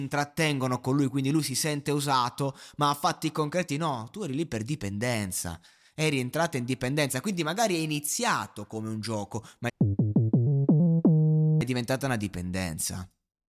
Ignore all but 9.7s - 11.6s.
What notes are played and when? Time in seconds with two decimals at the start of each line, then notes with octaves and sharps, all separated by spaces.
9.81 G2
9.99 G#2
10.16 A2
10.33 A#2
10.47 D3
10.52 C#3
10.69 D3
10.80 F3
10.87 E3
11.05 D#3